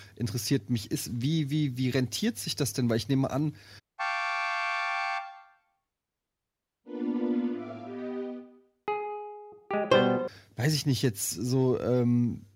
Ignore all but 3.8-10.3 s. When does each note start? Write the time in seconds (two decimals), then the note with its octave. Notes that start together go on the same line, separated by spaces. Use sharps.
3.99 F5 G5 A5 C#6 D6
6.84 A#3 B3 D4 F4 B4
7.51 A2 E5 F5 D6
7.83 B3 G4 D#5
8.88 G#4
9.71 G#3 G4
9.91 B2 G3 B3 C5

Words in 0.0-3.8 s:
interessiert mich. Ist wie wie wie rentiert sich das denn? Weil ich nehme an,